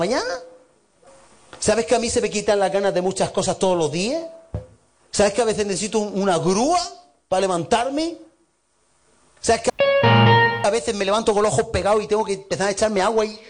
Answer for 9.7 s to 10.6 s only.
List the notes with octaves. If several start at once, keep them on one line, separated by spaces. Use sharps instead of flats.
C#5
A#2 G#3 A#4
A#4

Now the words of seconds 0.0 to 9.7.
mañana? ¿Sabes que a mí se me quitan las ganas de muchas cosas todos los días? ¿Sabes que a veces necesito una grúa para levantarme? ¿Sabes que